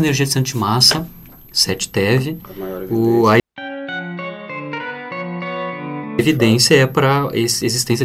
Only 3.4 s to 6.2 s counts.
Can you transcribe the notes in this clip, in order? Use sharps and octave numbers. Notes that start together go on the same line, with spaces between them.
C#4 G5
F3 F#5
G#3 C#5
D3 C5
A#4
B3 B4
F3 C#5
B3 C#5
D3
A3